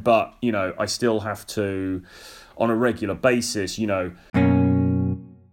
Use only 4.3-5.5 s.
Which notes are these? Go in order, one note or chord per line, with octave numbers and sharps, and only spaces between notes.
F#2 B2 A#3 C#4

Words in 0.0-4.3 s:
But you know, I still have to, on a regular basis, you know,